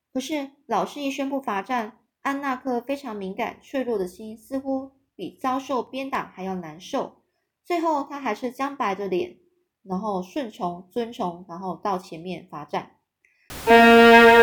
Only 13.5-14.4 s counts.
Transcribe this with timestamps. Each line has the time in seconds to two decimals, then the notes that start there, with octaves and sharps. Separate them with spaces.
13.68 A#3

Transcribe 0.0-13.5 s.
可是老师一宣布罚站，安那颗非常敏感、脆弱的心似乎比遭受鞭打还要难受。最后，他还是僵白着脸，然后顺从、遵从，然后到前面罚站。